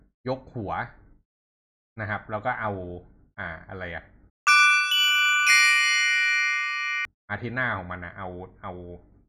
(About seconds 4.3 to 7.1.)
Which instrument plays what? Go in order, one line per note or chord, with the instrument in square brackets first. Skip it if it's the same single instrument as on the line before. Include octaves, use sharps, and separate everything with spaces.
[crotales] D6 F#6 D7
F#7
A#6 C7 D7 D#7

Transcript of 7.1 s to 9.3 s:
อาทิตย์หน้าของมันนะเอาเอา